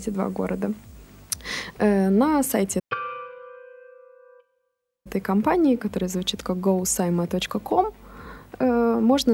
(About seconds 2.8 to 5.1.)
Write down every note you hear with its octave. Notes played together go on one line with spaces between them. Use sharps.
B4 C5 D6 F6 G6